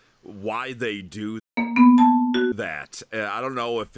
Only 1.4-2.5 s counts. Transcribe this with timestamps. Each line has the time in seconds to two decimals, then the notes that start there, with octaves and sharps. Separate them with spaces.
1.57 A#3
1.76 B3
1.98 A5
2.34 F#4